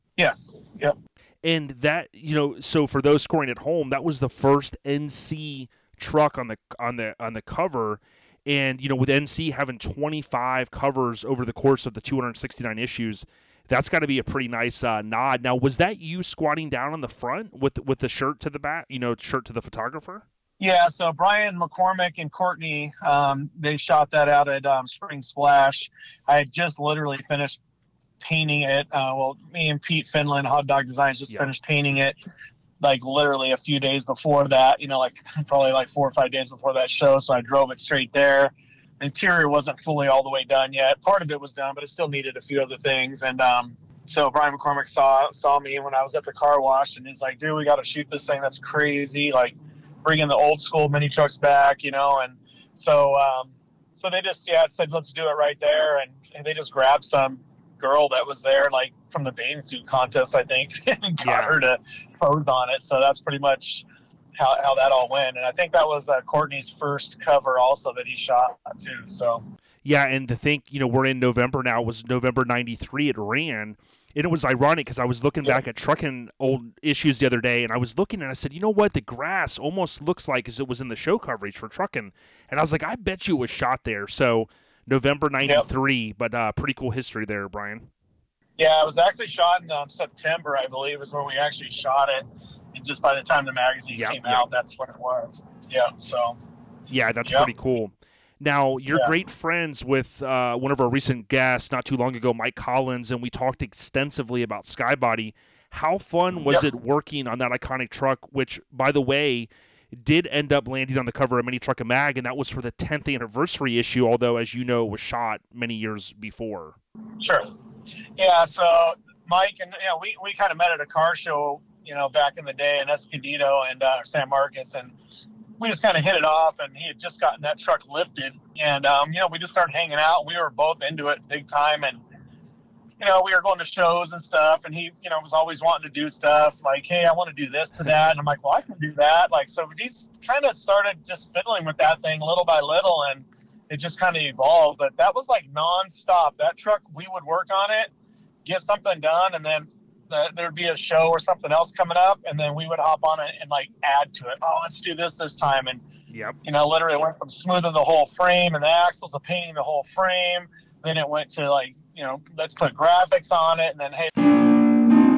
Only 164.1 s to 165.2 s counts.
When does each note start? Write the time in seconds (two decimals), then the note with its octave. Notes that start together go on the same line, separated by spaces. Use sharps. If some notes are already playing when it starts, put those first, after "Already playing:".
164.17 A#3 D4
164.90 C4 D#4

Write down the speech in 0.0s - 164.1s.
Yes. Yep. And that you know, so for those scoring at home, that was the first NC truck on the on the on the cover. And you know, with NC having 25 covers over the course of the 269 issues, that's got to be a pretty nice uh, nod. Now, was that you squatting down on the front with with the shirt to the back? You know, shirt to the photographer. Yeah, so Brian McCormick and Courtney, um, they shot that out at um, Spring Splash. I had just literally finished painting it. Uh, well, me and Pete Finland, Hot Dog Designs, just finished painting it like literally a few days before that, you know, like probably like four or five days before that show. So I drove it straight there interior wasn't fully all the way done yet. Part of it was done, but it still needed a few other things. And um, so Brian McCormick saw saw me when I was at the car wash, and he's like, "Dude, we got to shoot this thing. That's crazy. Like, bringing the old school mini trucks back, you know." And so um, so they just yeah said, "Let's do it right there," and, and they just grabbed some girl that was there, like from the bathing suit contest, I think, and got yeah. her to pose on it. So that's pretty much how, how that all went. And I think that was uh, Courtney's first cover also that he shot too. So yeah, and to think, you know, we're in November now. It was November '93. It ran, and it was ironic because I was looking back at trucking old issues the other day, and I was looking and I said, you know what, the grass almost looks like as it was in the show coverage for trucking, and I was like, I bet you it was shot there. So November '93, yep. but uh, pretty cool history there, Brian. Yeah, it was actually shot in um, September, I believe, is when we actually shot it. And just by the time the magazine yep, came yep. out, that's what it was. Yeah, so. Yeah, that's yep. pretty cool. Now, you're yeah. great friends with uh, one of our recent guests not too long ago, Mike Collins, and we talked extensively about Skybody. How fun was it working on that iconic truck, which, by the way, did end up landing on the cover of Mini Truckin Mag, and that was for the 10th anniversary issue, although, as you know, was shot many years before. Sure. Yeah, so Mike and you know, we, we kind of met at a car show, you know, back in the day in Escondido and uh, San Marcos, and we just kind of hit it off. And he had just gotten that truck lifted, and um, you know, we just started hanging out. We were both into it big time, and you know, we were going to shows and stuff. And he, you know, was always wanting to do stuff like, hey, I want to do this to that, and I'm like, well, I can do that. Like, so we just kind of started just fiddling with that thing little by little, and it just kind of evolved. But that was like nonstop. That truck, we would work on it, get something done, and then the, there'd be a show or something else coming up, and then we would hop on it and like add to it. Oh, let's do this this time, and yep. you know, literally went from smoothing the whole frame and the axles to painting the whole frame. Then it went to like you know, let's put graphics on it, and then hey,